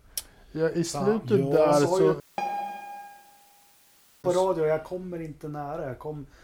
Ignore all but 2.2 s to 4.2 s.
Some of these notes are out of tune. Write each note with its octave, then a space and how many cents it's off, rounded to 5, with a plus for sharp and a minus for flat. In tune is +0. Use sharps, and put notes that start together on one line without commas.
G#5 -40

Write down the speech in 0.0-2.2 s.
Ja, I slutet Ja, där Jag sa ju så...